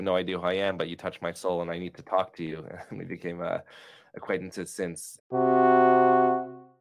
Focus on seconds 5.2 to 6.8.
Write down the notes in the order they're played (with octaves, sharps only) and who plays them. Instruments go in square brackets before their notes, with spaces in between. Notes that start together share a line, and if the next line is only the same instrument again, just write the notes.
[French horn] C3 [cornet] F#4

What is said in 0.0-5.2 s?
no idea who i am but you touched my soul and i need to talk to you. And we became uh, acquaintances since.